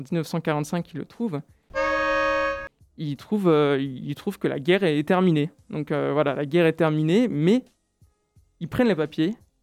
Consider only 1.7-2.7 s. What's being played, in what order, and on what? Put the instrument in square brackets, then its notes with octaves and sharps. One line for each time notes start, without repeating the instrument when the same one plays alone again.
[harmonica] D#4 C#5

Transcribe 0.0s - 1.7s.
1945 qu'ils le trouvent,